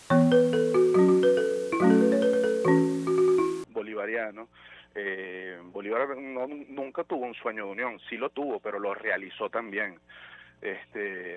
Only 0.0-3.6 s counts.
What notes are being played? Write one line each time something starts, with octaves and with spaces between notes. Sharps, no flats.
E3 B3 C#5
B4
A4
F#4
F#3 C#4 F#4
F#4
B4
A4
E4
F#3 A3 C#4 F#4
A4
B4
C#5
B4
B4
A4
E3 C#4 F#4
F#4
F#4
F#4
E4